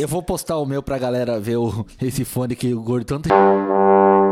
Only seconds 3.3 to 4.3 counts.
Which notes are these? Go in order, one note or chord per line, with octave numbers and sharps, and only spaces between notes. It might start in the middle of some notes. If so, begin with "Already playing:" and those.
Already playing: G2
G2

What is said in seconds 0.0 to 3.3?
Eu vou postar o meu pra galera ver o- esse fone que o gordo tanto